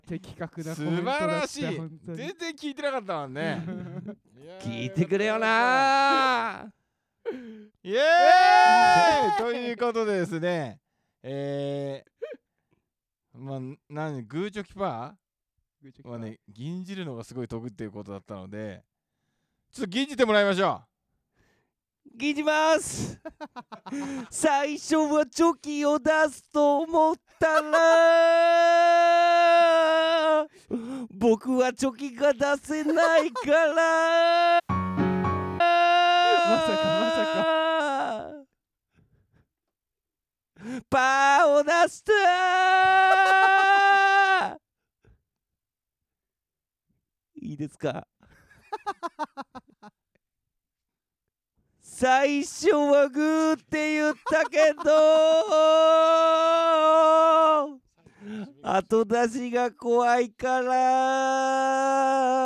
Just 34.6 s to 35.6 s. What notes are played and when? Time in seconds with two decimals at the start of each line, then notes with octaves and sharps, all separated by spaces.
34.69 F#2 C#6
34.97 C#3 F#3 C#4
35.24 F#2 C#6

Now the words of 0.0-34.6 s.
的確素晴らしい。全然聞いてなかったもんね。聞いてくれよな。イエーイ！ということでですね。えー、まあ何グー？チョキパー。はね銀じるのがすごい得っていうことだったのでちょっと銀じてもらいましょ聞いてます。最初はチョキを出すと思ったら僕はチョキが出せないから。